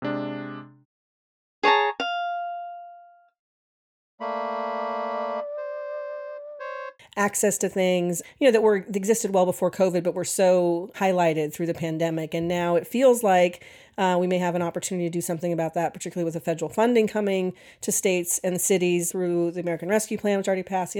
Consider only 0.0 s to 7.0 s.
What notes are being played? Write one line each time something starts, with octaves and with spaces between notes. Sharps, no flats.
C3 G#3 D4
G#4 C#5 A5 A#5
F5
A3 A#3 D5 B5
C5
C5 C#5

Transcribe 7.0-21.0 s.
access to things, you know, that were that existed well before COVID, but were so highlighted through the pandemic. And now it feels like uh, we may have an opportunity to do something about that, particularly with the federal funding coming to states and cities through the American Rescue Plan, which already passed, the